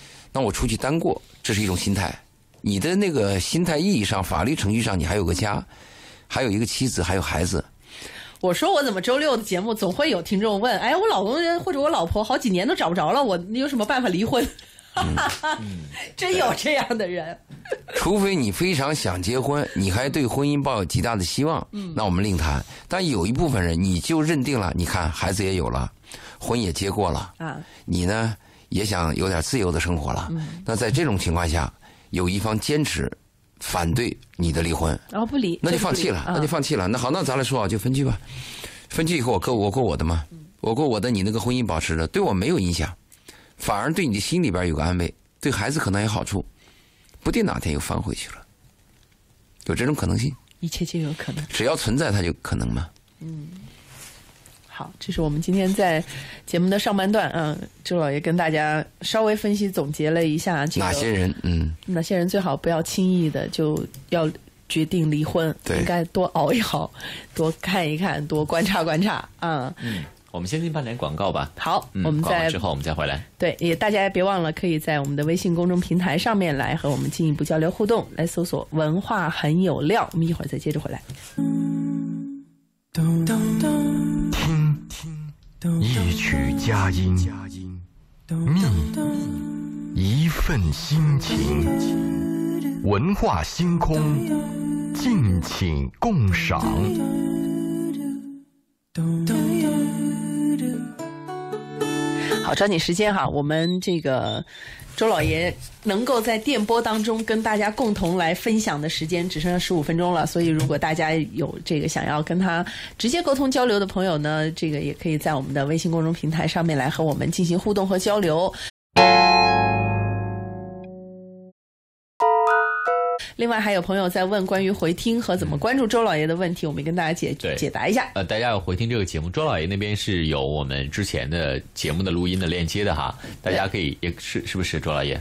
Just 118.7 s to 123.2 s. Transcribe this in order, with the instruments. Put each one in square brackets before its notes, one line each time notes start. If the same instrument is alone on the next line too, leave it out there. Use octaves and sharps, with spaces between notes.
[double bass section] G#1 [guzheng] F#3 [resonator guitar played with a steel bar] F4 A4 [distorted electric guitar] G#5
[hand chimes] A4 F5 A#5 B5
D#6 F6 F#6
B4 F5 E6